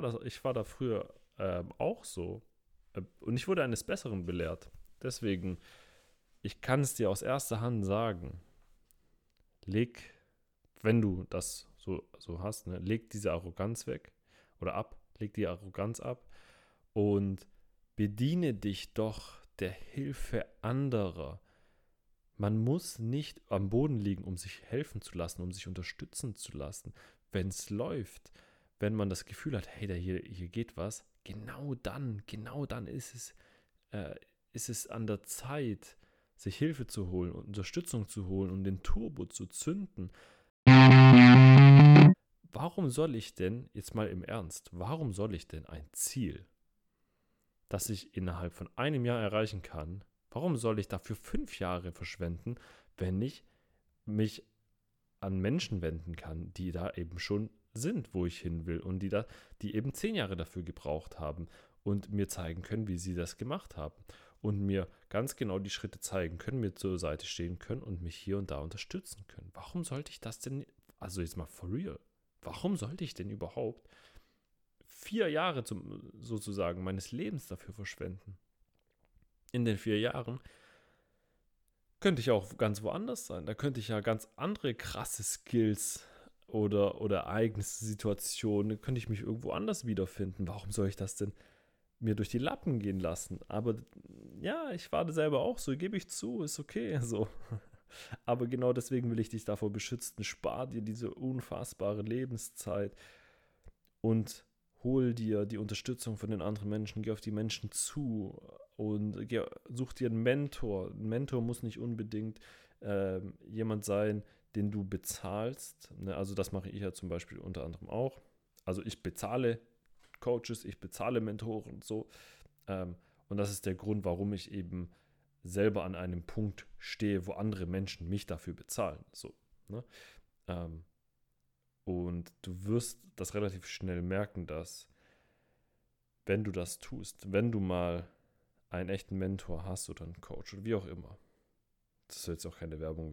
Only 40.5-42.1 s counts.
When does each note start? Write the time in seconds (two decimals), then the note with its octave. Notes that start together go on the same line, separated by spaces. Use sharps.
40.67 C3
40.90 C3
41.13 B2
41.35 C3
41.57 C#3
41.79 D3
41.96 F#3